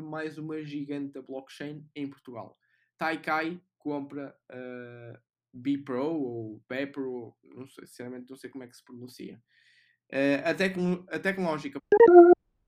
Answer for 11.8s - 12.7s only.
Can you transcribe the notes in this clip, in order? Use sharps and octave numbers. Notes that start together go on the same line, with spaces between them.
G#4
A#4
F4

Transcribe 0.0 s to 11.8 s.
mais uma gigante blockchain em Portugal. Taikai compra uh, Bipro ou Bepro, não sei, sinceramente não sei como é que se pronuncia. Uh, a, tecno a, tecnológica